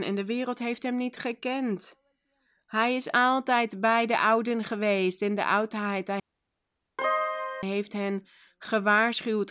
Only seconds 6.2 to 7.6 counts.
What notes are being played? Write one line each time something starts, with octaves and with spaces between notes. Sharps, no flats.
C5 D#5 C6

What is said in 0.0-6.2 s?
en de wereld heeft hem niet gekend. Hij is altijd bij de ouden geweest in de oudheid. Hij